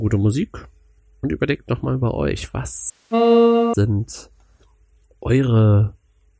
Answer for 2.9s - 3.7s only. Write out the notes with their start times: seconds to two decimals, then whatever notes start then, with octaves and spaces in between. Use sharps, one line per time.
3.13 A#3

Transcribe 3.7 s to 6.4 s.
sind eure